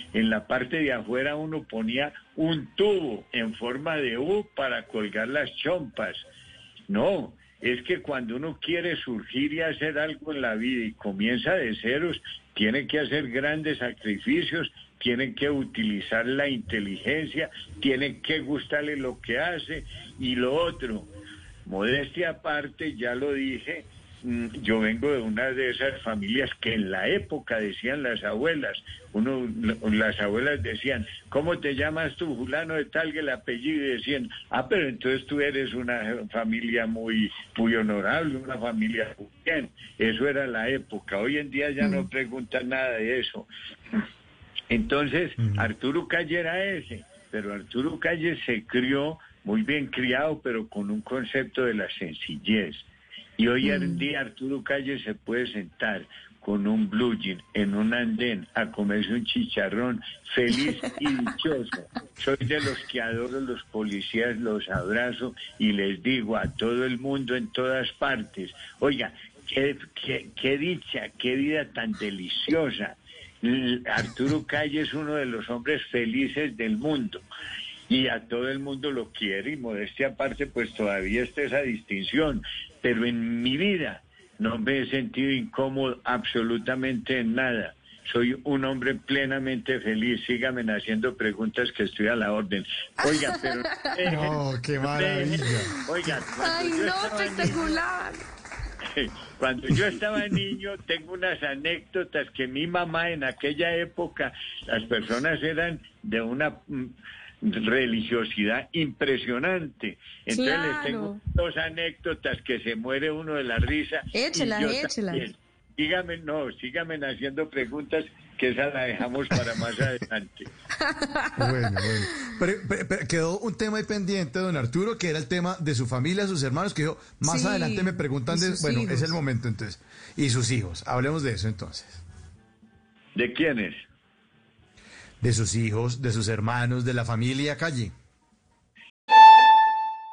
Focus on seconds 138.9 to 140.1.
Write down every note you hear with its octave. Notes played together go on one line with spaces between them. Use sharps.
A5